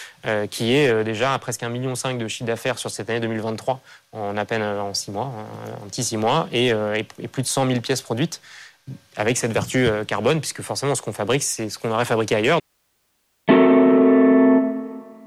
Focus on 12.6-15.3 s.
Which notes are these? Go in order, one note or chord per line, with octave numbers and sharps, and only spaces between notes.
A3 C4 F#4 A4 A#4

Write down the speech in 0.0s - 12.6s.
euh, qui est euh, déjà à presque 1,5 million de chiffre d'affaires sur cette année 2023, en à peine euh, en 6 mois, un petit 6 mois, et, et, plus de 100 000 pièces produites avec cette vertu carbone, puisque forcément ce qu'on fabrique, c'est ce qu'on aurait fabriqué ailleurs.